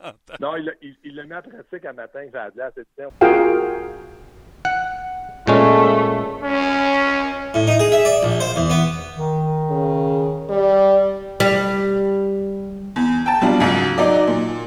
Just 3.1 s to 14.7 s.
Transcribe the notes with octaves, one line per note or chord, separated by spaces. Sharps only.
F4 F#4 G#4 A#4 F5 G5
F#5
A#2 G#3 A3 C#4
C#4
A2
D#4
G#4
E5
D5
A#1
C5
E2
B3
D#3
C#3
G3
G3
E2
G5 A5
B2 G3 D4 F4
C#2 G#2 F#3
F#3 D#4 D5
A#2